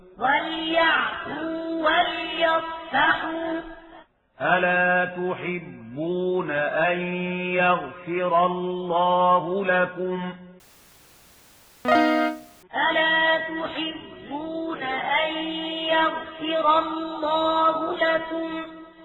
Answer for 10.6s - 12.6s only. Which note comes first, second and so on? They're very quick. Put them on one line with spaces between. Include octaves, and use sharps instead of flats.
B3 D#5 F5 D#4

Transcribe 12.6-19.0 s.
ألا تحبون أن يغفر الله لكم